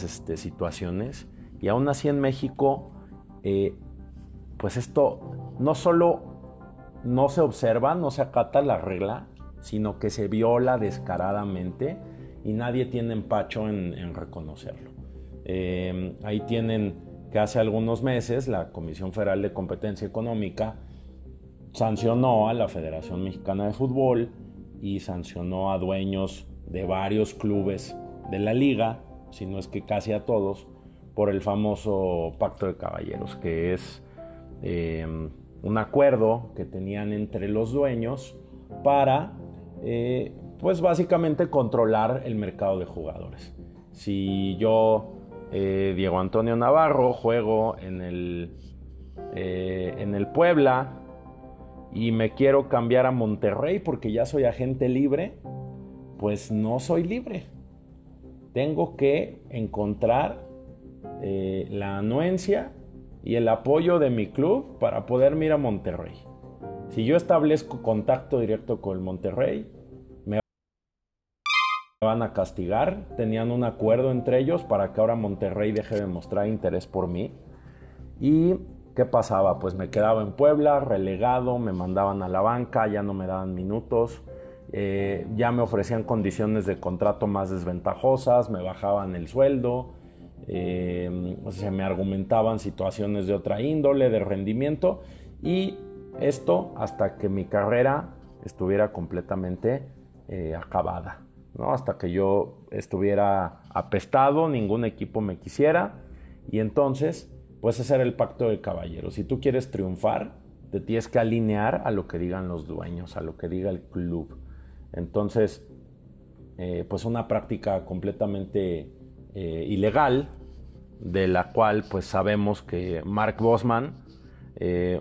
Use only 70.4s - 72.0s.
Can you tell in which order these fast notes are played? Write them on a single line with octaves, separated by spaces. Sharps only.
D6 D#6 C6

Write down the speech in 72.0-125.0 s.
van a castigar. Tenían un acuerdo entre ellos para que ahora Monterrey deje de mostrar interés por mí. ¿Y qué pasaba? Pues me quedaba en Puebla, relegado, me mandaban a la banca, ya no me daban minutos, eh, ya me ofrecían condiciones de contrato más desventajosas, me bajaban el sueldo, eh, se me argumentaban situaciones de otra índole, de rendimiento, y esto hasta que mi carrera estuviera completamente eh, acabada. Hasta que yo estuviera apestado, ningún equipo me quisiera. Y entonces, pues ese era el pacto de caballeros. Si tú quieres triunfar, te tienes que alinear a lo que digan los dueños, a lo que diga el club. Entonces, eh, pues una práctica completamente eh, ilegal, de la cual pues sabemos que Mark Bosman, eh,